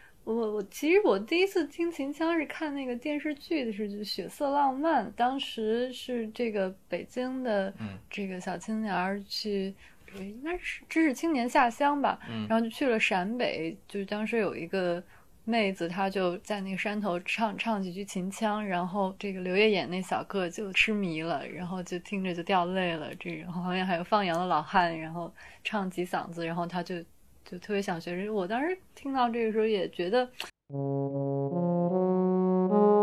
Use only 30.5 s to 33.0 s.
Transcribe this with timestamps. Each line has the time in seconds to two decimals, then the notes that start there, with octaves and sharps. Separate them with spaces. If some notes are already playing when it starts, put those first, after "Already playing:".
30.71 C#3
31.11 C#3
31.51 F3
31.90 F#3
32.70 G#3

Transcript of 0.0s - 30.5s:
我我其实我第一次听秦腔是看那个电视剧的是《血色浪漫》，当时是这个北京的嗯这个小青年儿去，呃应该是知识青年下乡吧，嗯然后就去了陕北，就是当时有一个。妹子她就在那个山头唱唱几句秦腔，然后这个刘烨演那小个就痴迷了，然后就听着就掉泪了。这然后旁边还有放羊的老汉，然后唱几嗓子，然后他就就特别想学。我当时听到这个时候也觉得